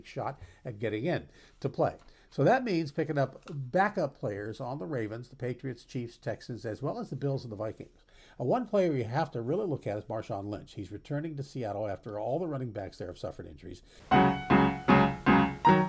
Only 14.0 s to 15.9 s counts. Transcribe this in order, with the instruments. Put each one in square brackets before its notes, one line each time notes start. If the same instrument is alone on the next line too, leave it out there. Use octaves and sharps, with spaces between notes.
[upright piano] C#2 C#3 F#3 F#5
C#2 C#3 F#3
C#2 C#3 F#3
C#2 C#3 F#3
D#3 F#3 A#5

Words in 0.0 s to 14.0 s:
shot at getting in to play. So that means picking up backup players on the Ravens, the Patriots, Chiefs, Texans, as well as the Bills and the Vikings. Uh, one player you have to really look at is Marshawn Lynch. He's returning to Seattle after all the running backs there have suffered injuries,